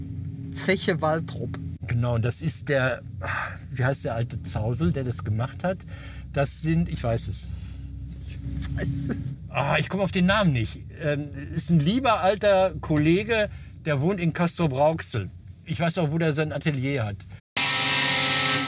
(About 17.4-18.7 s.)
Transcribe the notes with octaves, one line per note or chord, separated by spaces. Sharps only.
C#3 C4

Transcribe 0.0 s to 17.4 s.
Zeche Waldrop? Genau, das ist der, wie heißt der alte Zausel, der das gemacht hat. Das sind, ich weiß es. Ich weiß es. Ah, ich komme auf den Namen nicht. Ähm, ist ein lieber alter Kollege, der wohnt in Castro Brauxel. Ich weiß auch, wo der sein Atelier hat.